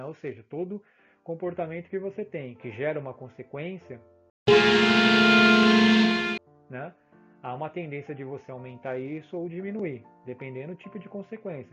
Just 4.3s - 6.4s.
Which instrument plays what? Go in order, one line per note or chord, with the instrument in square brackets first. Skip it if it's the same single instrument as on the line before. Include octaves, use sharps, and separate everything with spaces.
[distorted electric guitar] A3 A#3 [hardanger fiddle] F4 [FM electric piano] G#4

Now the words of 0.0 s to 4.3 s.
Ou seja, todo comportamento que você tem, que gera uma consequência,